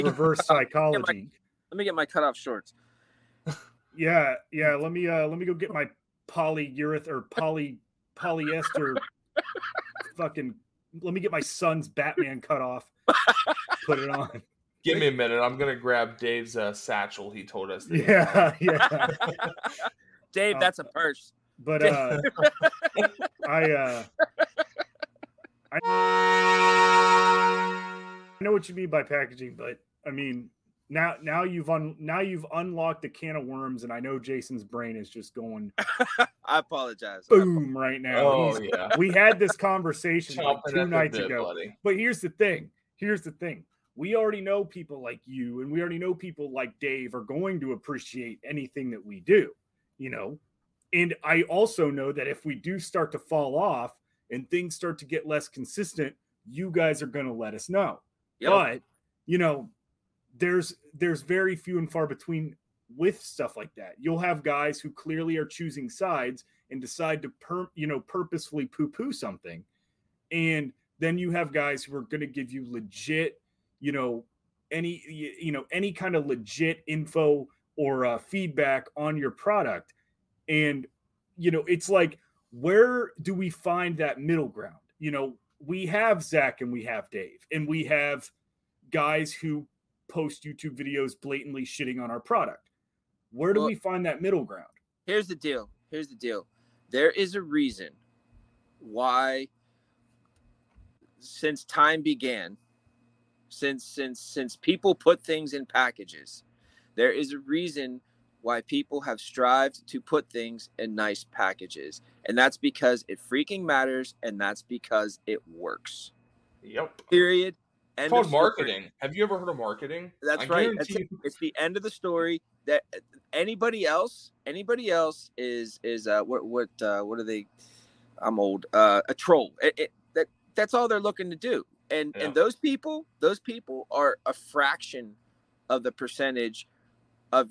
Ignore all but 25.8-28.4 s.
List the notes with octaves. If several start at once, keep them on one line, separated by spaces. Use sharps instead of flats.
F#3 A#4